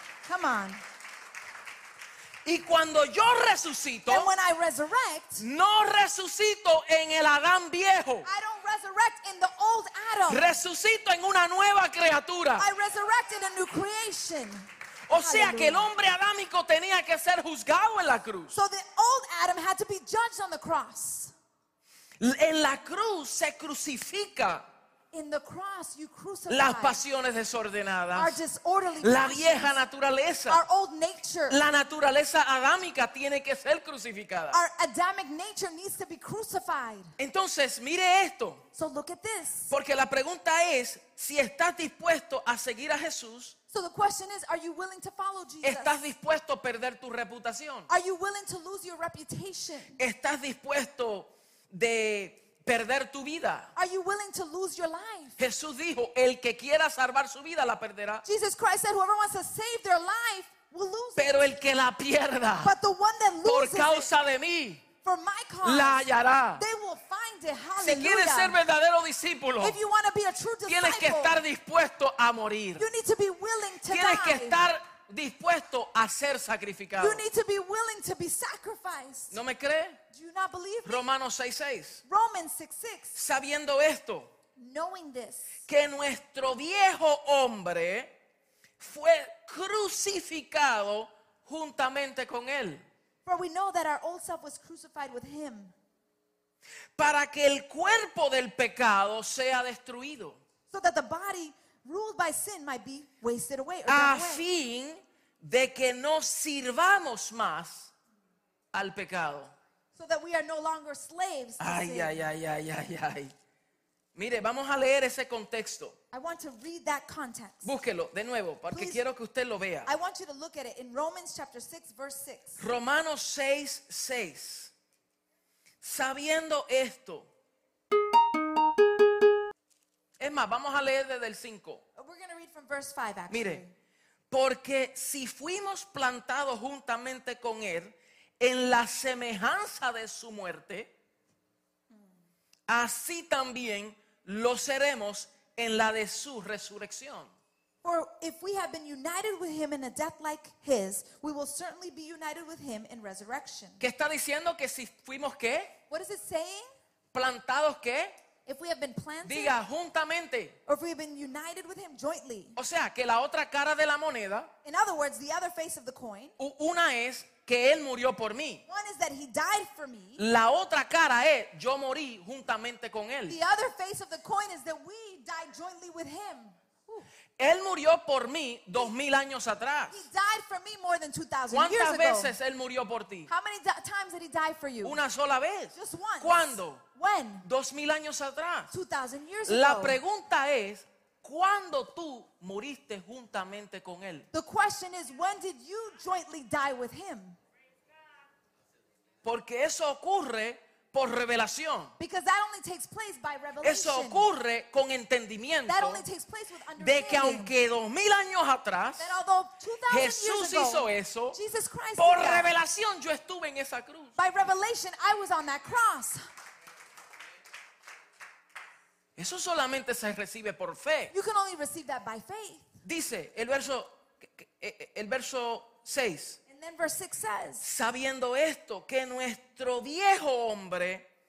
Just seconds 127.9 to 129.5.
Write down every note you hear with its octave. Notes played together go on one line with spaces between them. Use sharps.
G#4
A#5
D#4
A#5
G#4
G#4
G#4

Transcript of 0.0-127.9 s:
Come on. Y cuando yo resucito, And when I resurrect, no resucito en el Adán viejo. I don't resurrect in the old Adam. Resucito en una nueva criatura. I resurrect in a new creation. O sea que el hombre adámico tenía que ser juzgado en la cruz. So the old Adam had to be judged on the cross. En la cruz se crucifica In the cross, you crucify las pasiones our desordenadas, disorderly la vieja naturaleza. our old nature. La naturaleza adámica tiene que ser crucificada. Our Adamic nature needs to be crucified. Entonces, mire esto, So look at this. porque la pregunta es si estás dispuesto a seguir a Jesús, So the question is, are you willing to follow Jesus? estás dispuesto a perder tu reputación, Are you willing to lose your reputation? estás dispuesto de perder tu vida. Are you willing to lose your life? Jesús dijo, el que quiera salvar su vida la perderá, Jesus Christ said, whoever wants to save their life will lose pero el que la pierda But the one that por loses it causa de mí, for my cause, la hallará. they will find it. Si quieres ser verdadero discípulo, If you want to be a true tienes que disciple, estar dispuesto a morir. you need to be willing to Tienes que die. estar dispuesto a ser sacrificado. You need to be willing to be sacrificed. ¿No me cree? Do you not believe me? Romanos 6:6. Romans 6 6. Sabiendo esto, Knowing this, que nuestro viejo hombre fue crucificado juntamente con él, for we know that our old self was crucified with him, para que el cuerpo del pecado sea destruido, so that the body ruled by sin might be wasted away. A fin de que no sirvamos más al pecado. So that we are no longer slaves to Ay, sin. ay, ay, ay, ay, ay. Mire, vamos a leer ese contexto. I want to read that context. Búsquelo de nuevo, porque Please. quiero que usted lo vea. I want you to look at it in Romans chapter 6, verse 6. Romanos 6, 6. Sabiendo esto.